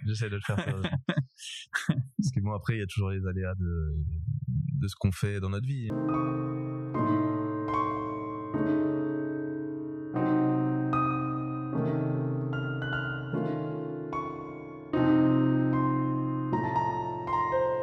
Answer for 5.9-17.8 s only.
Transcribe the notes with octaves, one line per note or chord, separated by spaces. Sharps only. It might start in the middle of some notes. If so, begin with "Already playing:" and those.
Already playing: C3 D#3 A3 C4 D#4
D#6
C#6
A2 A3 D#4 C6
C6
C#6
C#3 A3 D#4
C3 F#3 C4 D#4
D#6
C3 D#3 A3 C#4
F6
F#6
F6
D#3 A3 C#4 F4
C#6
C3 F3 C4 D#4
C6
A2 F3 A3 A#5
A5
A#5
C6
A#5
C5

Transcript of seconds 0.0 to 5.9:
J'essaie de le faire sérieusement. Parce que bon, après, il y a toujours les aléas de, de ce qu'on fait dans notre vie.